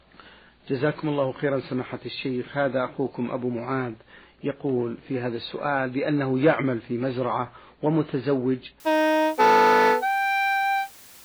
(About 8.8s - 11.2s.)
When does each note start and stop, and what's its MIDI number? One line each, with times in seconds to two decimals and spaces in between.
8.86 9.28 63
9.40 9.94 59
9.40 9.94 69
10.03 10.81 79